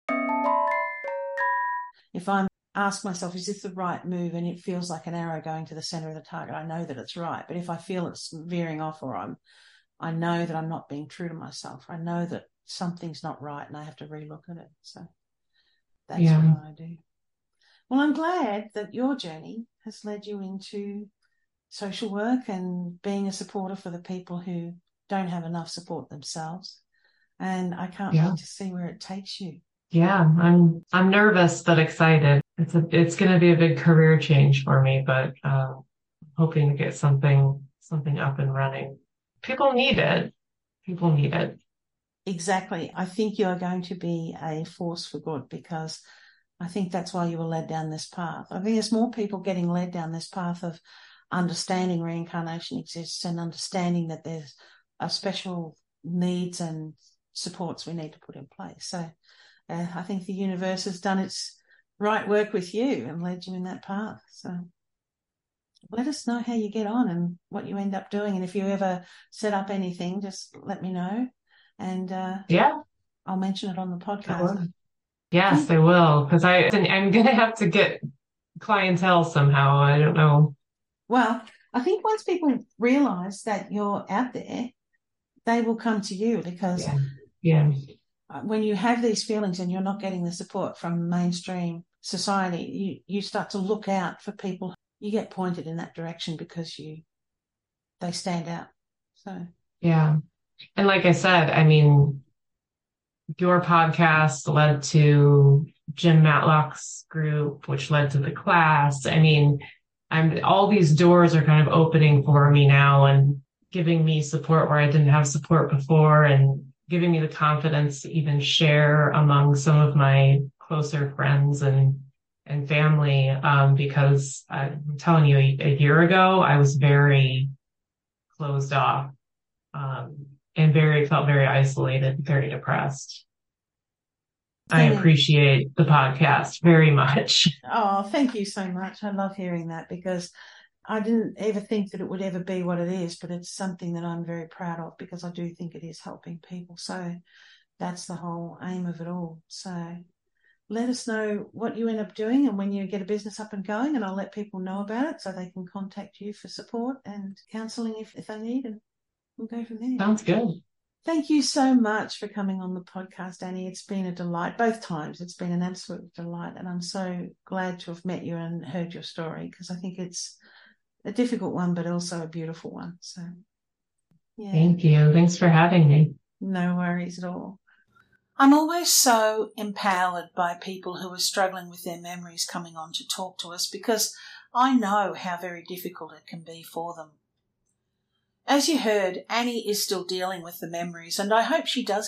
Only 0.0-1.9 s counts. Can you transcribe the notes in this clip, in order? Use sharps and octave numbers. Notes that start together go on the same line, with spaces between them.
B3 C#4 D#5 E5 D#6 C#7
A5
D5 E5 B5 C6
A6 C7
C#5 A#5
B5 G#6 A#6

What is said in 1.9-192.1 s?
If I'm ask myself, is this the right move? And it feels like an arrow going to the center of the target. I know that it's right. But if I feel it's veering off or I'm, I know that I'm not being true to myself. I know that something's not right and I have to relook at it. So that's yeah. what I do. Well, I'm glad that your journey has led you into social work and being a supporter for the people who don't have enough support themselves. And I can't yeah. wait to see where it takes you. Yeah, I'm I'm nervous but excited. It's a, it's going to be a big career change for me, but um, hoping to get something something up and running. People need it. People need it. Exactly. I think you are going to be a force for good because I think that's why you were led down this path. I think there's more people getting led down this path of understanding reincarnation exists and understanding that there's a special needs and supports we need to put in place. So uh, I think the universe has done its right work with you and led you in that path. So let us know how you get on and what you end up doing. And if you ever set up anything, just let me know. And uh, yeah, I'll mention it on the podcast. Yes, I will. Because I I'm going to have to get clientele somehow. I don't know. Well, I think once people realize that you're out there, they will come to you because yeah. yeah. Uh, when you have these feelings and you're not getting the support from mainstream society, you, you start to look out for people. You get pointed in that direction because you, they stand out. So. Yeah. And like I said, I mean, your podcast led to Jim Matlock's group, which led to the class. I mean, I'm all these doors are kind of opening for me now and giving me support where I didn't have support before and giving me the confidence to even share among some of my closer friends and and family. Um, because I'm telling you, a, a, year ago I was very closed off. Um, and very felt very isolated, very depressed. I appreciate the podcast very much. Oh, thank you so much. I love hearing that because I didn't ever think that it would ever be what it is, but it's something that I'm very proud of because I do think it is helping people. So that's the whole aim of it all. So let us know what you end up doing and when you get a business up and going and I'll let people know about it so they can contact you for support and counselling if, if they need and we'll go from there. Sounds good. Thank you so much for coming on the podcast, Annie. It's been a delight both times. It's been an absolute delight. And I'm so glad to have met you and heard your story because I think it's a difficult one, but also a beautiful one. So, yeah. Thank you. Thanks for having me. No worries at all. I'm always so empowered by people who are struggling with their memories coming on to talk to us because I know how very difficult it can be for them. As you heard, Annie is still dealing with the memories, and I hope she does